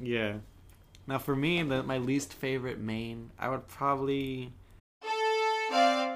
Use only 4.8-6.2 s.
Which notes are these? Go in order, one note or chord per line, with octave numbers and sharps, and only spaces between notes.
A4
C4 D5 F5